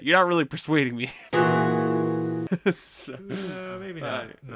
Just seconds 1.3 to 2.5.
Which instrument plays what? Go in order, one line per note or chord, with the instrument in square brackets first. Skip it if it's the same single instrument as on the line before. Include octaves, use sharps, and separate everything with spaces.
[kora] A#2 E3 F#4 G#4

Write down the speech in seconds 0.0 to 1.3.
you're not really persuading me.